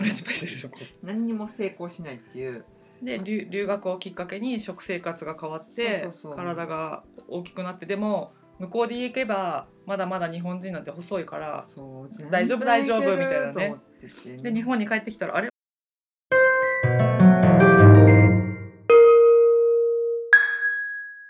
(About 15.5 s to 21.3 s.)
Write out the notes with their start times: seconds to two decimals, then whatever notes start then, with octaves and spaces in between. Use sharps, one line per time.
16.32 C5
16.62 B6
16.83 B2
16.99 A3
17.19 F#3
17.43 E1
17.60 G4
17.79 G#2
17.94 A#4
18.07 C7
18.90 A#4
20.33 G#6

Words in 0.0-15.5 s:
失敗してるでしょ何にも成功しないっていう。で留留学をきっかけに食生活が変わって体が大きくなってでも向こうで行けばまだまだ日本人なんて細いから大丈夫大丈夫みたいなね。で日本に帰ってきたらあれ？